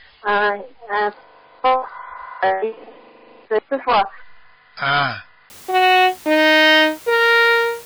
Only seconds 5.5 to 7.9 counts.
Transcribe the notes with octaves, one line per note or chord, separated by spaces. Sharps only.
F#4
D#4
A#4